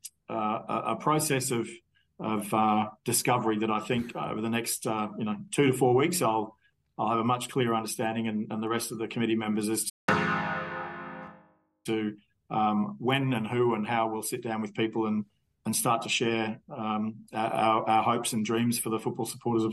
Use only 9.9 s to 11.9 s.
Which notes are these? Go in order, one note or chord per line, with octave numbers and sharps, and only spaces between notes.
G#1 F2 G#2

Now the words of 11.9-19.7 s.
to um, when and who and how we'll sit down with people and and start to share um, our, our, hopes and dreams for the football supporters of